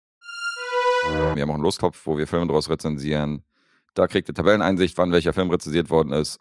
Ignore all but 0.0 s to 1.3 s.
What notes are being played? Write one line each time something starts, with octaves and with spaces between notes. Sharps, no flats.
F6
B4
D#2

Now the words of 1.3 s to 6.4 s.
Wir haben auch einen Lostopf, wo wir Filme draus rezensieren. Da kriegt ihr Tabelleneinsicht, wann welcher Film rezensiert worden ist.